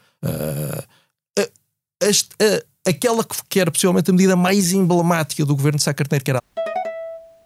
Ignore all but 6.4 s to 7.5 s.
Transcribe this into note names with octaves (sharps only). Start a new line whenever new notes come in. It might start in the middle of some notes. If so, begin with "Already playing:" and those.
E5
D#5
F#5
E5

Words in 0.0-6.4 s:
Uh, aquela que era possivelmente a medida mais emblemática do governo de Sá Carneiro, que era